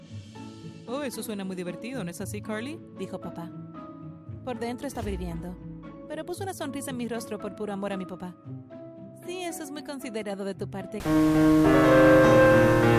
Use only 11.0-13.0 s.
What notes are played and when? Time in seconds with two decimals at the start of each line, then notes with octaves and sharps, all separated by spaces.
11.05 D#3
11.35 D#3
11.64 C3
11.74 C#5
11.84 C5
11.94 D#3
12.04 C5
12.23 A#2 C5
12.53 A#2
12.83 A#2